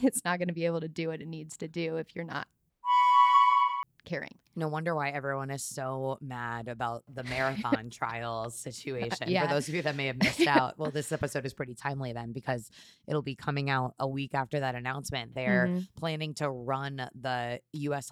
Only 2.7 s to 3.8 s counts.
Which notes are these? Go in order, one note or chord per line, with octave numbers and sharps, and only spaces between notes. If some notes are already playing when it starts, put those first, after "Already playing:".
B5 C#6